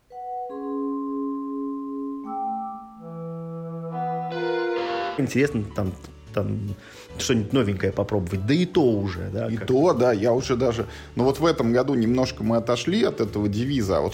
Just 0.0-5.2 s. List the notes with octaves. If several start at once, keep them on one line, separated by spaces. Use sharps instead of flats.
B4 F#5
C#4 G#4 C6
A3 G5 D6 E6
E3
B3
F4 A#4 B4
G4 C#5 F5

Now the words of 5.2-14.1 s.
интересно, там, там что-нибудь новенькое попробовать. Да и то уже, да. И как... то, да, я уже даже... Ну вот в этом году немножко мы отошли от этого девиза, а вот